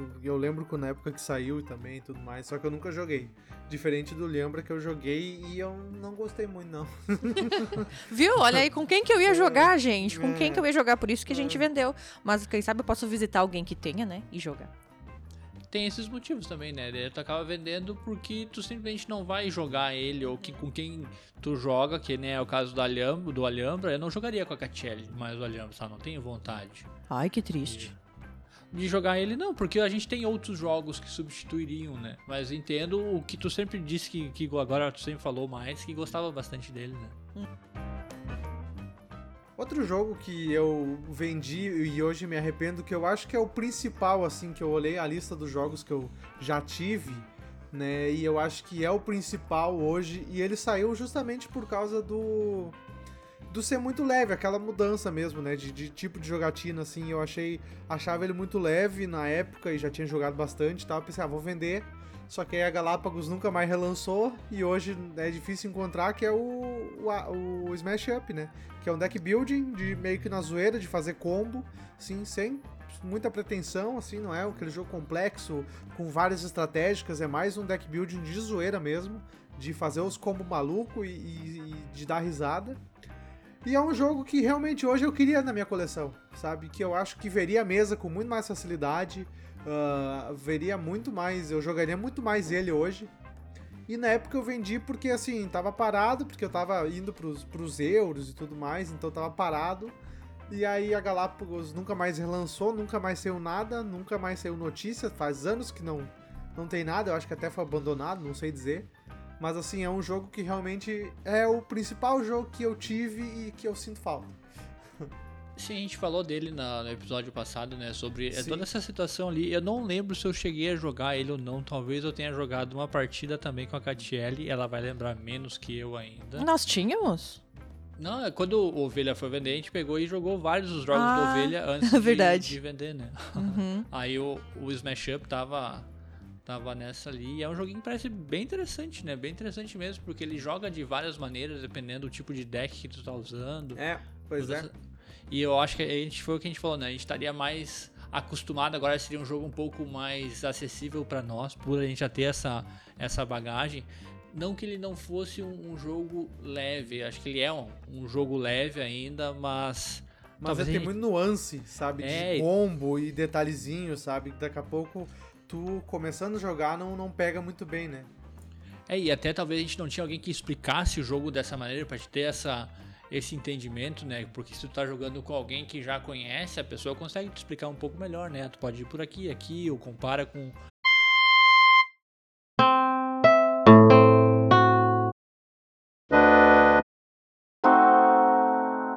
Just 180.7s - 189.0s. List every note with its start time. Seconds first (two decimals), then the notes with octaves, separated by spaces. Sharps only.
180.84 C6
182.59 C4
183.24 E5
183.66 A2
183.90 C4
184.51 F#4
186.12 D2 D3 D4 B4 D#5
187.64 A3 C4 D#4 F#4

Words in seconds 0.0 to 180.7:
Eu lembro que na época que saiu também e tudo mais, só que eu nunca joguei. Diferente do Lembra que eu joguei e eu não gostei muito, não. Viu? Olha aí com quem que eu ia jogar, gente. Com É. quem que eu ia jogar, por isso que a gente vendeu. Mas quem sabe eu posso visitar alguém que tenha, né? E jogar. Tem esses motivos também, né? Daí Tu acaba vendendo porque tu simplesmente não vai jogar ele, ou que com quem tu joga, que né, é o caso do Alhambra, do Alhambra, eu não jogaria com a Catiele, mas o Alhambra, sabe? Não tenho vontade. Ai, que triste. de jogar ele, não, porque a gente tem outros jogos que substituiriam, né? Mas entendo o que tu sempre disse que, que agora tu sempre falou mais, que gostava bastante dele, né? Outro jogo que eu vendi e hoje me arrependo, que eu acho que é o principal, assim, que eu olhei a lista dos jogos que eu já tive, né? E eu acho que é o principal hoje. E ele saiu justamente por causa do. Do ser muito leve, aquela mudança mesmo, né? De, de tipo de jogatina, assim. Eu achei. Achava ele muito leve na época e já tinha jogado bastante e tal. Pensei, ah, vou vender. Só que aí a Galápagos nunca mais relançou e hoje é difícil encontrar, que é o, o, o Smash Up, né? Que é um deck building de meio que na zoeira, de fazer combo, assim, sem muita pretensão, assim, não é aquele jogo complexo, com várias estratégicas, é mais um deck building de zoeira mesmo, de fazer os combos maluco e, e- e de dar risada. E é um jogo que realmente hoje eu queria na minha coleção, sabe? Que eu acho que veria a mesa com muito mais facilidade, ah, veria muito mais, eu jogaria muito mais ele hoje. E na época eu vendi porque, assim, tava parado, porque eu tava indo pros, pros euros e tudo mais, então tava parado. E aí a Galápagos nunca mais relançou, nunca mais saiu nada, nunca mais saiu notícia, faz anos que não, não tem nada, eu acho que até foi abandonado, não sei dizer. Mas assim, é um jogo que realmente é o principal jogo que eu tive e que eu sinto falta. Sim, a gente falou dele no, no episódio passado, né? Sobre é, toda essa situação ali. Eu não lembro se eu cheguei a jogar ele ou não. Talvez eu tenha jogado uma partida também com a Catiele. Ela vai lembrar menos que eu ainda. Nós tínhamos? Não, é quando o Ovelha foi vender, a gente pegou e jogou vários dos jogos Ah, do Ovelha antes verdade. De, de vender, né? Uhum. Aí o, o Smash Up tava, tava nessa ali. E é um joguinho que parece bem interessante, né? Bem interessante mesmo, porque ele joga de várias maneiras, dependendo do tipo de deck que tu tá usando. É, pois Toda é. essa- E eu acho que a gente foi o que a gente falou, né? A gente estaria mais acostumado agora seria um jogo um pouco mais acessível pra nós, por a gente já ter essa, essa bagagem. Não que ele não fosse um, um jogo leve, acho que ele é um, um jogo leve ainda, mas. Mas tem gente- muito nuance, sabe? É, De combo e detalhezinho, sabe? Daqui a pouco tu começando a jogar não, não pega muito bem, né? É, e até talvez a gente não tinha alguém que explicasse o jogo dessa maneira pra te ter essa, esse entendimento, né? Porque se tu tá jogando com alguém que já conhece, a pessoa consegue te explicar um pouco melhor, né? Tu pode ir por aqui, aqui, ou compara com